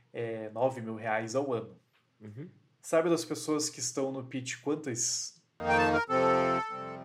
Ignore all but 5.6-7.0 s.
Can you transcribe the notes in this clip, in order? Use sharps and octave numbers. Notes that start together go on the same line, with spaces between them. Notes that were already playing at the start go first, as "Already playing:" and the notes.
Already playing: F2 D#3 A#3 D#4
G5
A5
A#4
F2 C3 F3 C4 A4
F2 C3 G3 C4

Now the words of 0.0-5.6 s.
é, 9 mil reais ao ano. Uhum. Sabe das pessoas que estão no pitch quantas